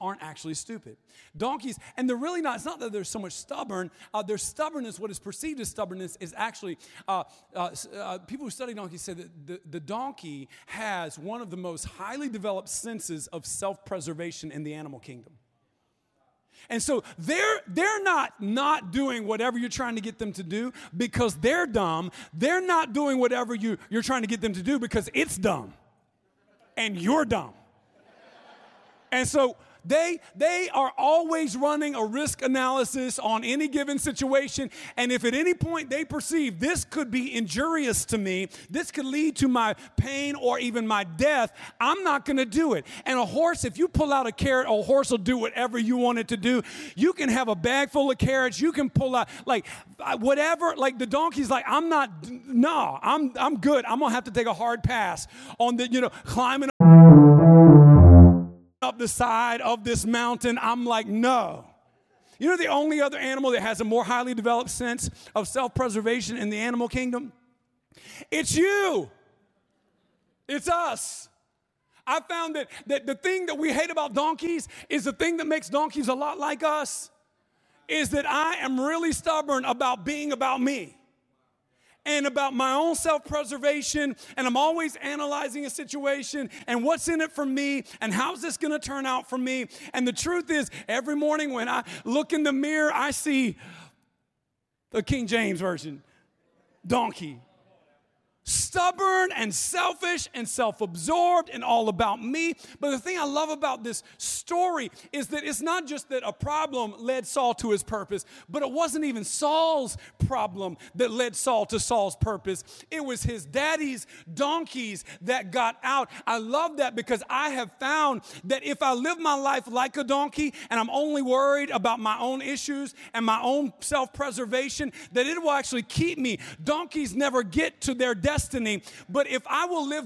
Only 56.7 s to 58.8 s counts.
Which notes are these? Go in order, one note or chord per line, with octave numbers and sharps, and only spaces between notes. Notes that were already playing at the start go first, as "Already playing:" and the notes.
E3
D3
E3
D3
F2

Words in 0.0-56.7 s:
aren't actually stupid. Donkeys, and they're really not, it's not that they're so much stubborn. Uh, their stubbornness, what is perceived as stubbornness, is actually, uh, uh, uh people who study donkeys say that the, the donkey has one of the most highly developed senses of self preservation in the animal kingdom. And so they're, they're not not doing whatever you're trying to get them to do because they're dumb. They're not doing whatever you, you're trying to get them to do because it's dumb. And you're dumb. And so they, they are always running a risk analysis on any given situation. And if at any point they perceive this could be injurious to me, this could lead to my pain or even my death, I'm not going to do it. And a horse, if you pull out a carrot, a horse will do whatever you want it to do. You can have a bag full of carrots. You can pull out, like, whatever. Like the donkey's like, I'm not, no, I'm, I'm good. I'm going to have to take a hard pass on the, you know, climbing